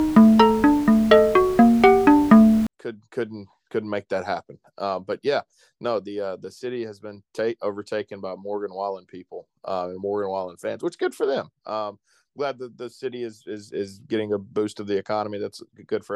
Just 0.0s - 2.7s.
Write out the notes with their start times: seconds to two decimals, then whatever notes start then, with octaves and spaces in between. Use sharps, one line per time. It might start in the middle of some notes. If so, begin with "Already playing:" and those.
Already playing: D#4
0.16 A3
0.39 A4 A#5
0.64 D4
0.88 A3
1.11 A4 D#5
1.35 F#4
1.59 A#3
1.84 G4 F#5
2.07 D4
2.31 A3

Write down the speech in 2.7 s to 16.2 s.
could couldn't couldn't make that happen. Uh, but yeah, no, the uh, the city has been take, overtaken by Morgan Wallen people uh, and Morgan Wallen fans, which good for them. Um, glad that the city is is is getting a boost of the economy. That's good for